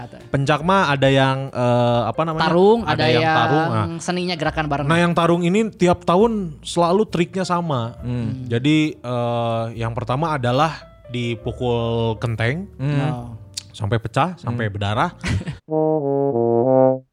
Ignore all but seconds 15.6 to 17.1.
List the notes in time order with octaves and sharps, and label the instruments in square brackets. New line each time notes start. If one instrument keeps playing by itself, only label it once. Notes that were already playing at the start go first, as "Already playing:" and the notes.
[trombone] D#3
C#3
A#2
C3